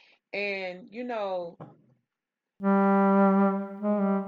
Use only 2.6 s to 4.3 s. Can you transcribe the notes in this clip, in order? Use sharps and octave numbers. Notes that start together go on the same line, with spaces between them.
G3
G#3
G3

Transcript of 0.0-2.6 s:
and you know,